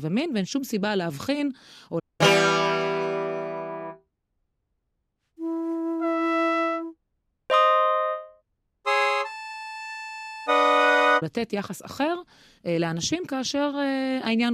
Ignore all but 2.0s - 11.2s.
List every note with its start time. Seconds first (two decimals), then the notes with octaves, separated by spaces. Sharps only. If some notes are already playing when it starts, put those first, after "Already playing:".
2.20 E3 G3 B3
5.39 E4
6.02 E5
7.50 C5 D#5 C6 D#6
8.86 G#4 C#5 C6 D#6 E6
9.25 A5
10.48 D4 B4 D#5 F#5 D#6